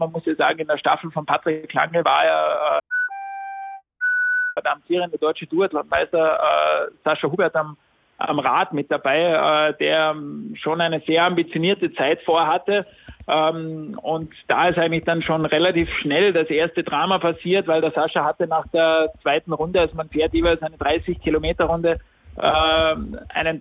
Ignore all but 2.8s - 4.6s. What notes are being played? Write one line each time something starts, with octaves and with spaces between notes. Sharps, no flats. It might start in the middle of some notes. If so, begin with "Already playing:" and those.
F#6
G5
F#6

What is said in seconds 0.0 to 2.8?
man muss ja sagen, in der Staffel von Patrick Lange war ja